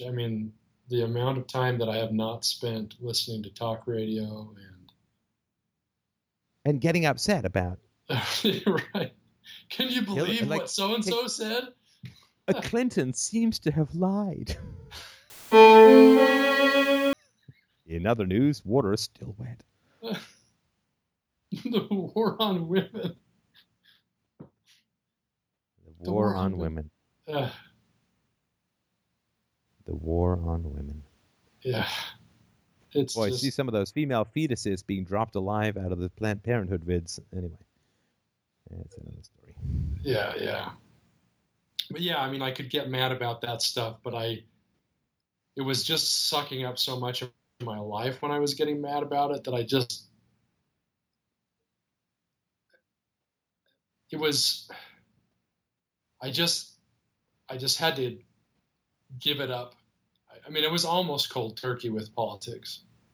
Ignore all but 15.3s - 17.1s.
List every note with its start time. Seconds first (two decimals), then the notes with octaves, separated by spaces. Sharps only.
15.53 A3
15.84 C4
16.19 C#4